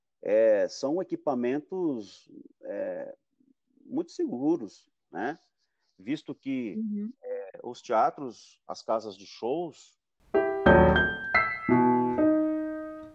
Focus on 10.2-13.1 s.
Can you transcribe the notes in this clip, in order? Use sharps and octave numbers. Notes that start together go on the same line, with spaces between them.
E4 G4
D#1 A#1 F#3 G6
G6
E6 B6 C7
B2 E3
D#4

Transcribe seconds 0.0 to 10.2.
é, são equipamentos é, muito seguros, né? visto que uhum. é, os teatros, as casas de shows,